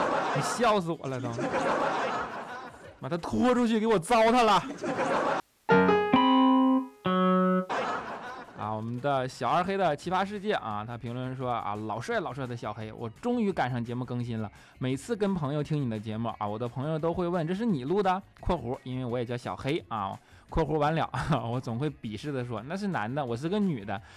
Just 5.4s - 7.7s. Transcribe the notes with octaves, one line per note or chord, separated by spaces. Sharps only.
F#2 A#4 A5
G#4
C4 B5
F#3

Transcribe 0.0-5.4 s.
你笑死我了都。把他拖出去，给我糟蹋了！